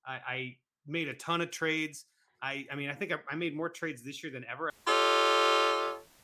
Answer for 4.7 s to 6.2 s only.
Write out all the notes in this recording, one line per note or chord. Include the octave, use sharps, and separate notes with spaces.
F4 G4 A4 C#5 D#5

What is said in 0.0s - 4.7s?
I, I made a ton of trades. I, I mean, I think I, I made more trades this year than ever.